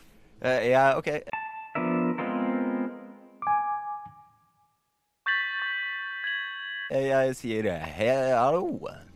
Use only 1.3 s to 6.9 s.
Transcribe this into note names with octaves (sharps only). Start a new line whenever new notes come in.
A5
F3 B3 D4 A#4 E5
G#3 B3 C4 F4 A#4
G#5 D6
C#6 G6 A6 B6 F#7
C#6 A6
G#6 F#7